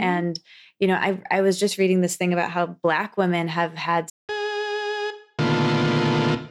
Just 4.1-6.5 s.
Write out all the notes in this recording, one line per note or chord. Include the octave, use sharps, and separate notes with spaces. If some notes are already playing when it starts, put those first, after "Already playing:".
G#4
A#2 D3 D#3 A3 B3 F4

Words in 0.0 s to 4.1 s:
And, you know, I, I was just reading this thing about how Black women have had